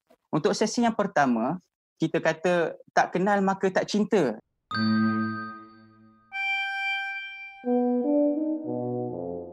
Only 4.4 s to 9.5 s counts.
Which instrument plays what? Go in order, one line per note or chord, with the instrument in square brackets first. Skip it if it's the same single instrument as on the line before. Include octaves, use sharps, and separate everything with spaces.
[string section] A2 [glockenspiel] D#6 G6
[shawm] G5
[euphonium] B3
D4
D#4
B2
F2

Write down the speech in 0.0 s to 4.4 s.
Untuk sesi yang pertama, kita kata tak kenal maka tak cinta.